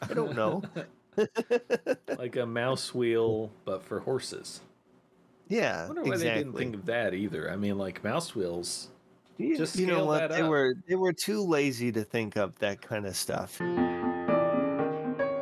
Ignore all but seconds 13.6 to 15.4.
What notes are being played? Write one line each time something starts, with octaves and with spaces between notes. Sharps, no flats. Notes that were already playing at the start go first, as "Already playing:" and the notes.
Already playing: F3
F2
F2
E3 D5
C#3
D#3
C4
C#5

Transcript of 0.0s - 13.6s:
I don't know. Like a mouse wheel, but for horses. Yeah, I wonder why exactly. they didn't think of that either. I mean, like mouse wheels. you, just you know what? They up. were they were too lazy to think up that kind of stuff.